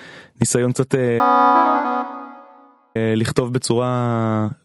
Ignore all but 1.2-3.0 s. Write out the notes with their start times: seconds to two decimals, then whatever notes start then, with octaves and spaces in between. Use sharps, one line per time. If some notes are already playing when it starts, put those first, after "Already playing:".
Already playing: B3 C#4
1.54 E4
1.64 D#4
1.74 D4
1.83 B3 C#4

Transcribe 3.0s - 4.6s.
לכתוב בצורה